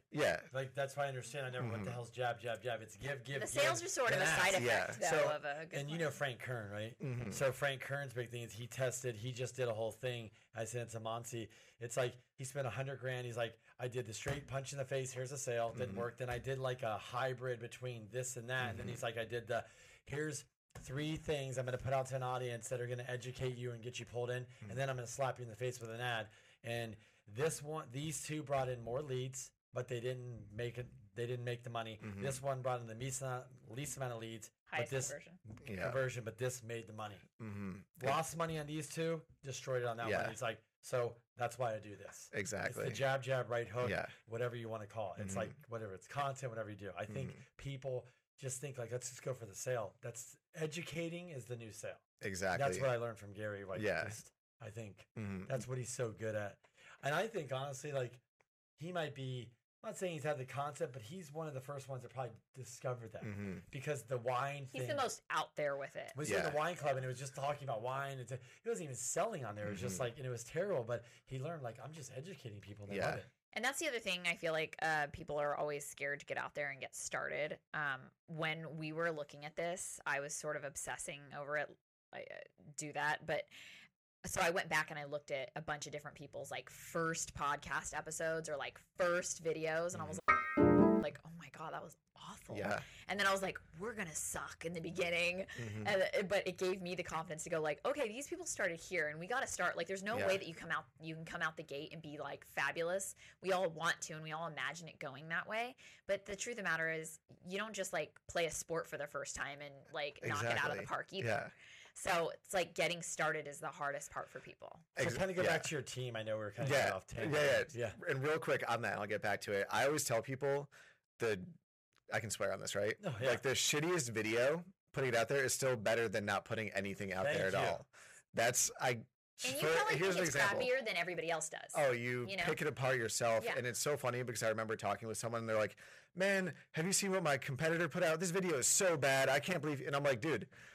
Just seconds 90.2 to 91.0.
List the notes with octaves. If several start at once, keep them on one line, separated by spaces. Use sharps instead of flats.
D#6 E6 G6 A#6 C7 C#7
E1 F3 G#3 D4
G3 A3 E4